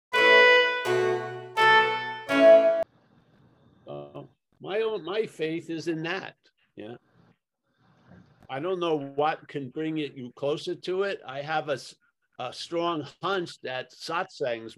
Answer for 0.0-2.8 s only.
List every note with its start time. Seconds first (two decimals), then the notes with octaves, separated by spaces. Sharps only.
0.13 A3 C#4 E4 B4
0.85 B2 A3 F#4
1.57 B2 F#3 B3 A4
2.29 E3 A3 C#4 E4